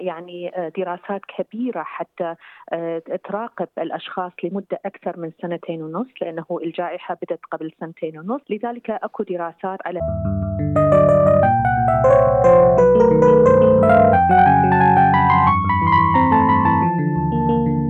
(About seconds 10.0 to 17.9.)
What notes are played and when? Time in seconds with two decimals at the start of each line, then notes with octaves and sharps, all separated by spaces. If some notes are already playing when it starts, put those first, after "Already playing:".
Already playing: D#2 E5
10.08 G2
10.25 G2
10.42 G2
10.59 D3
10.76 D3 D#5
10.92 F#3 D5
11.09 G2 D5
11.26 G2 D#5
11.42 A#2 G5
11.59 C2
11.65 F#5
11.77 A#2
11.88 E5
11.94 C2
12.04 C5
12.10 C2 C#5
12.27 C2
12.44 F3 C5
12.61 C2
12.77 F#3 B4
12.95 A3 A#4
13.11 D#3
13.22 B4
13.28 A3
13.46 G2 C5
13.62 A3
13.78 G2 E5
13.89 F5
13.96 G2
14.12 F2 G5
14.29 F#3 F#5
14.38 G5
14.46 C#3 G#5
14.64 F#3
14.72 A5
14.80 C#3 G#5
14.97 C#3 G5
15.14 F2 B5
15.30 F2 C6
15.47 G2 C#6
15.65 G2 B5
15.82 E3
15.87 C6
15.92 B5
15.98 E3
16.14 C4 A#5
16.31 A3 A5
16.49 G2 B5
16.65 E3 A5
16.82 F3
16.98 D3
17.16 D#2
17.32 A#3
17.49 A#3
17.66 D3